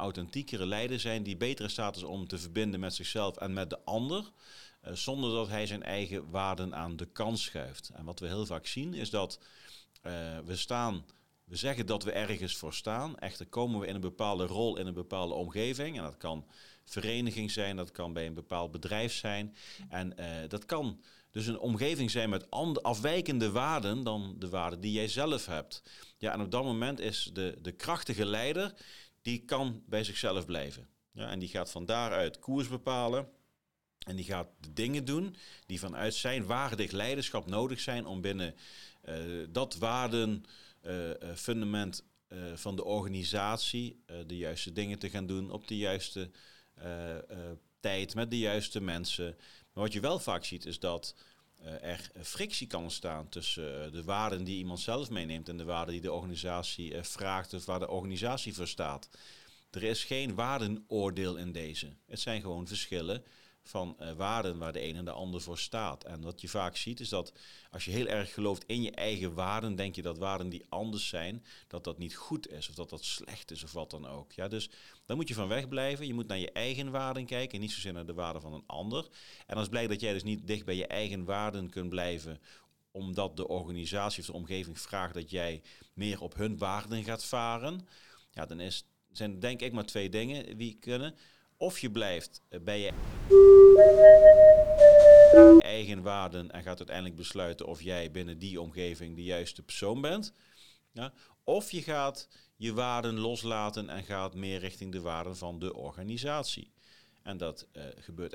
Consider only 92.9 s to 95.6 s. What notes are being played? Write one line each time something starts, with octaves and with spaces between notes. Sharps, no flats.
G4
D#5
D5
D5
E4